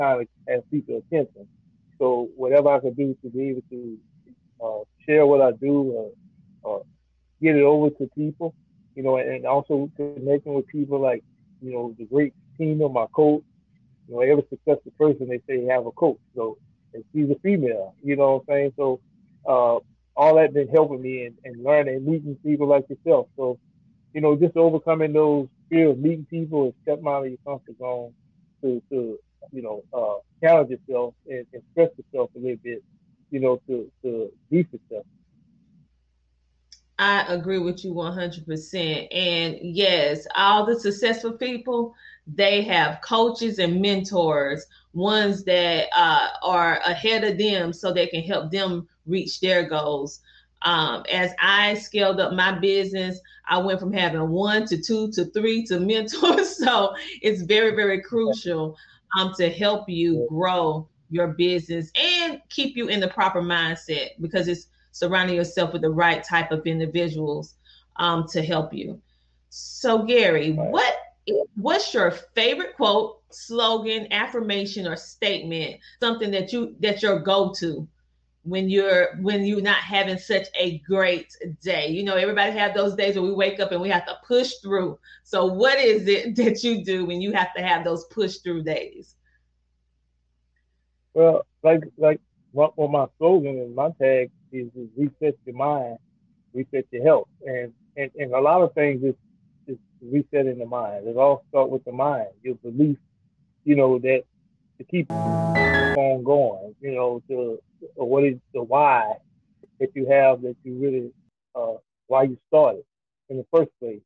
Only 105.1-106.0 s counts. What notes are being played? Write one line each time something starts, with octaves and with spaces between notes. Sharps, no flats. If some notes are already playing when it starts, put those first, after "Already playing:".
Already playing: A2 E3
E3
E2 B6
A6
G#6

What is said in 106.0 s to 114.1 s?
on going, you know, to what is the why that you have that you really uh, why you started in the first place,